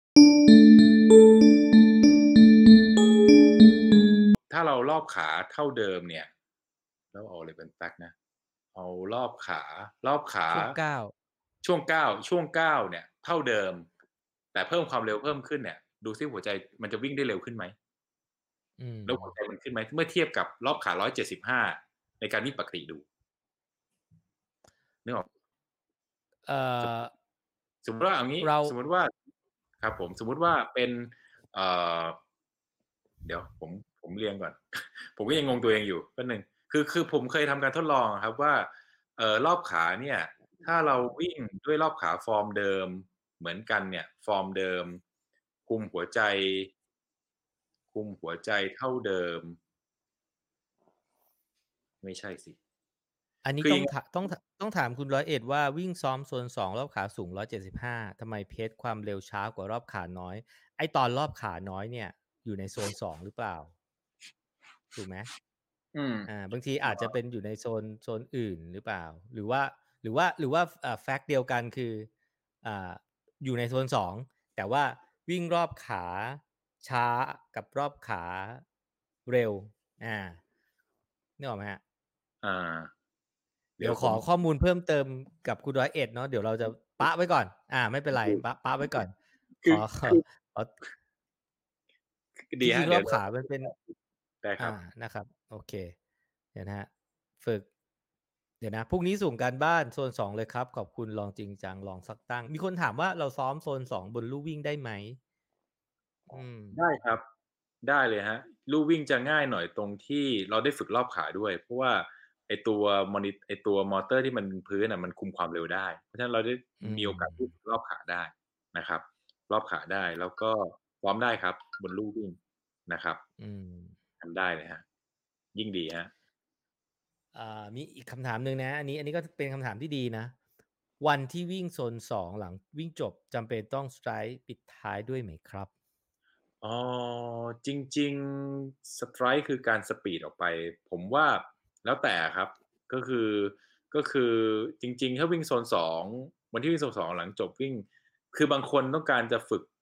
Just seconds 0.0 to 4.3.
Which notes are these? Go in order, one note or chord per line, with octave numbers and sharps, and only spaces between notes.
D4
A3
A3
A4
D4
A3
D4
A3
A3
G#4
D4
A3
G#3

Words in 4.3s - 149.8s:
ถ้าเรารอบขาเท่าเดิมเนี่ยแล้วเอาอะไรเป็นแฟกต์นะเอารอบขารอบขาช่วงเก้าช่วงเก้าช่วงเก้าเนี่ย เท่าเดิมแต่เพิ่มความเร็วเพิ่มขึ้นเนี่ย ดูซิหัวใจมันจะวิ่งได้เร็วขึ้นไหมอืมแล้วหัวใจมันขึ้นไหมเมื่อเทียบกับรอบขาร้อยเจ็ดสิบห้าในการวิ่งปกติดูนึกออกเอ่อสมมติว่าอย่างนี้เราสมมติว่าครับ ผมสมมุติว่าเป็นเอ่อเดี๋ยว ผมผมเรียงก่อนผมก็ยังงงตัวเองอยู่แป๊บนึงคือคือผมเคยทำการทดลองครับว่าเอ่อรอบขาเนี่ยถ้าเราวิ่งด้วยรอบขาฟอร์มเดิมเหมือนกันเนี่ย ฟอร์มเดิมคุมหัวใจคุมหัวใจเท่าเดิมไม่ใช่สิอันนี้คือต้องถาต้องต้องถามคุณร้อยเอ็ดว่าวิ่งซ้อมโซนสองรอบขาสูงร้อยเจ็ดสิบห้าทำไมเพจความเร็วช้ากว่ารอบขาน้อยไอตอนรอบขาน้อยเนี่ยอยู่ในโซนสองหรือเปล่าถูกไหมอืมอ่า บางทีอาจจะเป็นอยู่ในโซนโซนอื่นหรือเปล่าหรือว่าหรือว่าหรือว่าอ่าแฟกต์เดียวกันคืออ่าอยู่ในโซนสองแต่ว่าวิ่งรอบขาช้ากับรอบขาเร็วอ่านี่ออกไหมฮะอ่าเดี๋ยวขอข้อมูลเพิ่มเติมกับคุณร้อยเอ็ดเนาะเดี๋ยวเราจะปะไว้ก่อน อ่า ไม่เป็นไรปะปะไว้ก่อนคือขอขอคือขอดีจฮะริงๆรเดี๋อยบวขามันเป็นได้ครับอ่านะครับ โอเคเดี๋ยวนะฮะฝึกเดี๋ยวนะพรุ่งนี้ส่งการบ้านโซนสองเลยครับ ขอบคุณลองจริงจังลองสักตั้ง มีคนถามว่าเราซ้อมโซนสองบนลู่วิ่งได้ไหมอืมได้ครับได้เลยฮะลู่วิ่งจะง่ายหน่อยตรงที่เราได้ฝึกรอบขาด้วย เพราะว่าไอตัวมอนิไอตัวมอเตอร์ที่มันพื้นอะมันคุมความเร็วได้ เพราะฉะนั้นเราได้อืมมีโอกาสที่ฝึกรอบขาได้นะครับรอบขาได้แล้วก็ซ้อมได้ครับ บนลู่วิ่งนะครับ อืมทำได้เลยฮะยิ่งดีฮะอ่ามีอีกคำถามหนึ่งนะ อันนี้ อันนี้ก็เป็นคำถามที่ดีนะ วันที่วิ่งโซนสองหลังวิ่งจบจำเป็นต้อง stride ปิดท้ายด้วยไหมครับ อ๋อจริง ๆ stride คือการ speed ออกไป ผมว่าแล้วแต่ครับก็คือก็คือจริง ๆ ถ้าวิ่งโซนสองวันที่วิ่งโซนสองหลังจบวิ่งคือบางคนต้องการจะฝึก